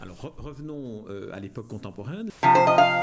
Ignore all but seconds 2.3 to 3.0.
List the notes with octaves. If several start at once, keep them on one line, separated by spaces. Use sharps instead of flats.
C3 F3
C5
D#5
F5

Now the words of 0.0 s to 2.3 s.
Alors revenons à l'époque contemporaine.